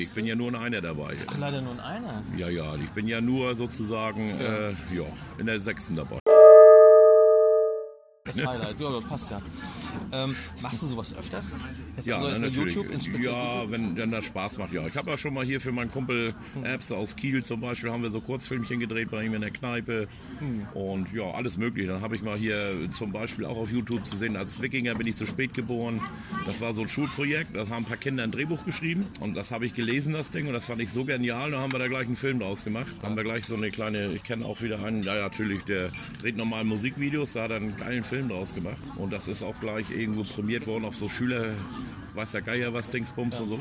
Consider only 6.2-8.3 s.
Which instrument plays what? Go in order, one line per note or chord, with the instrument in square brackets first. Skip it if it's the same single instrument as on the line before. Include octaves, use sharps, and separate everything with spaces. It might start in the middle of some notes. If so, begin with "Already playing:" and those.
[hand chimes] A4 D5 D#5